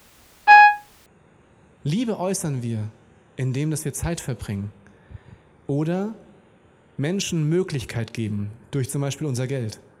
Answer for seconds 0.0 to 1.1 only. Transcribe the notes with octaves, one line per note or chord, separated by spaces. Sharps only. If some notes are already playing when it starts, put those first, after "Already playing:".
G#5